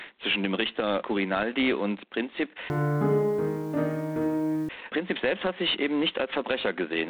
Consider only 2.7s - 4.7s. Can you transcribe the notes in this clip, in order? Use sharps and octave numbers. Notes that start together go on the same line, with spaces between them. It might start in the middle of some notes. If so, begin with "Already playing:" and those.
Already playing: D3 F4
G#3 G#4
D#3
D4
D#3 D#4
D#3